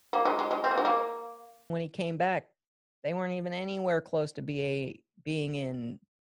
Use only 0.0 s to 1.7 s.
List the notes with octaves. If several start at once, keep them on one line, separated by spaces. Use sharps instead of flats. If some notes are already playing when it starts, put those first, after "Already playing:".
A#3
G#3
G#3
G#3
C4
A#3
G#3
A#3